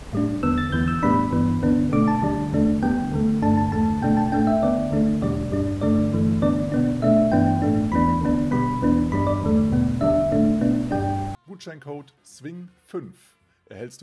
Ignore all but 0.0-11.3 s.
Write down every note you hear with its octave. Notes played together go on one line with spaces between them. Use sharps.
A2 G3 D4
E2 D3 B3 E6
A6
E2 E3 B3 G6
E6
A2 G3 B3 D4 B5
G2 E3 B3
D2 D3 B3 D4
B2 A3 D4 D6
A5
D2 D3 G3 D4
E2 D3 A3 D4
D2 D3 G3 B3 G5
D2 D3 A3
G2 D3 A3 D4 A5
A5
E2 D3 A3 A5
B2 A3 D4 G5
A5
A2 A3 D4 G5
E5
D2 D3 B3 D5
D2 D3 A3 D4
E2 B2 G3 D4 D5
G2 G3 D4
G2 D3 A3 D4 D5
G2 E3 A3
D2 D3 B3 D4 D5
B2 B3 D4
B2 A3 D4 E5
G2 E3 B3 D4 G5
A2 A3 D4
E2 E3 B3 D4 B5
D2 D3 B3 D4
B2 G3 B3 B5
E2 E3 B3 D4
G2 G3 D4 B5
D5
E2 D3 A3
E2 B2 B3
D2 D3 G3 D4 E5
A2 A3 D4
B2 B3 D4
G2 G3 D4 G5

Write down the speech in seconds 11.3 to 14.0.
Gutscheincode SWING5 erhältst